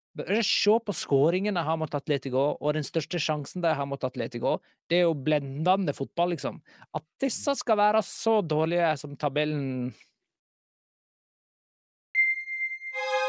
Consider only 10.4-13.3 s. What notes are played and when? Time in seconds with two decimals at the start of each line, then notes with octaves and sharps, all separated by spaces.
12.15 C7
12.91 C5 G#5 D#6